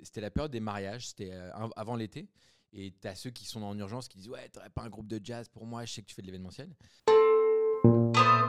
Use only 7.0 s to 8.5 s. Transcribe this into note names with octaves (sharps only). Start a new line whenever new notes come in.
C4 A4
A#2
A3 B3 C5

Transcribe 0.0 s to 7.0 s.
C'était la période des mariages, c'était av- avant l'été. Et t'as ceux qui sont en urgence qui disent Ouais, t'aurais pas un groupe de jazz pour moi, je sais que tu fais de l'événementiel.